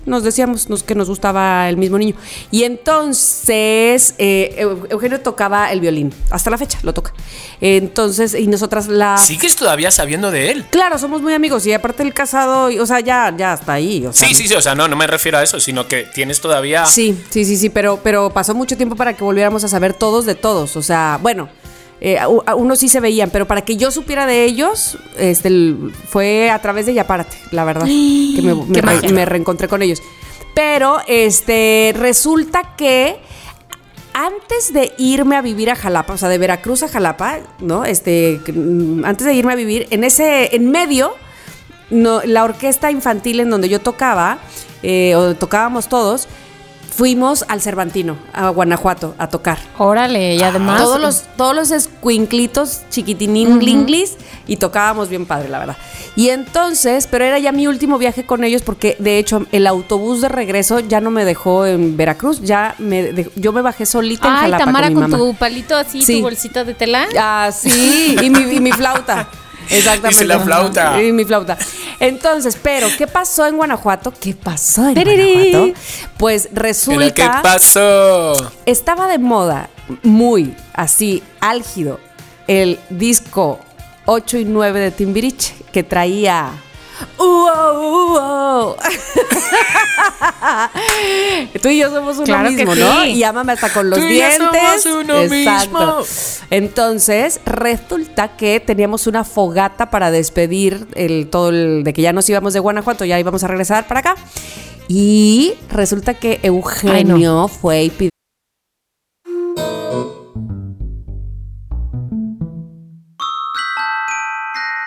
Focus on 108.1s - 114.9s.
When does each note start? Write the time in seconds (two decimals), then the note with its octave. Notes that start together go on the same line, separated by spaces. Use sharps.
109.27 F4
109.57 A1 D#4 D#5 A5
109.90 B1 B2
110.35 A2
110.49 G2
110.80 G#1
111.08 G1
111.71 A#1
111.93 B2
112.12 A3
112.41 E3
113.20 C#6 D#6 E6
113.55 E6 F#6 G6 B6 F#7
113.77 A5 G6
114.08 D7 D#7
114.54 F#6 A#6 C7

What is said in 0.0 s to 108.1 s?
Nos decíamos nos- que nos gustaba el mismo niño. Y entonces eh, Eu- Eugenio tocaba el violín. Hasta la fecha lo toca. Entonces, y nosotras la. ¿Sigues todavía sabiendo de él? Claro, somos muy amigos. Y aparte el casado, y- o sea, ya, ya está ahí. O sea, Sí, sí, sí, o sea, no, no me refiero a eso, sino que tienes todavía... Sí, sí, sí, sí, pero, pero pasó mucho tiempo para que volviéramos a saber todos de todos. O sea, bueno, eh, unos sí se veían, pero para que yo supiera de ellos, este, el- fue a través de Yapárate, la verdad, que me, me Qué re- magia. me reencontré con ellos. Pero, este, resulta que antes de irme a vivir a Jalapa, o sea, de Veracruz a Jalapa, ¿no? Este, mm, antes de irme a vivir, en ese, en medio, no, la orquesta infantil en donde yo tocaba, eh, o tocábamos todos, fuimos al Cervantino, a Guanajuato, a tocar. Órale, y además. todos los, todos los escuinclitos chiquitininglinglis y tocábamos bien padre, la verdad. Y entonces, pero era ya mi último viaje con ellos porque de hecho el autobús de regreso ya no me dejó en Veracruz, ya me de- yo me bajé solita en Ay, Jalapa Tamara con mi con, tu palito así, Sí. tu bolsita de tela. Ah, sí, y mi, y mi flauta. Exactamente. Dice la flauta. Y mi flauta. Entonces, pero, ¿qué pasó en Guanajuato? ¿Qué pasó en. Guanajuato? Pues Pero, ¿Qué resulta, pasó? estaba de moda, muy así, álgido, el disco 8 y 9 de Timbiriche, que traía... ¡Uo, uo! Tú y yo somos uno Claro que mismo, sí. ¿no? Y ámame hasta con los Tú y yo dientes. somos uno mismo. Entonces, resulta que teníamos una fogata para despedir el todo el de que ya nos íbamos de Guanajuato, ya íbamos a regresar para acá. Y resulta que Eugenio fue